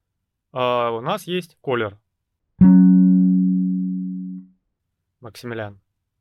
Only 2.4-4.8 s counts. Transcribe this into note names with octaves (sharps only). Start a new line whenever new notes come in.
F#3 C#4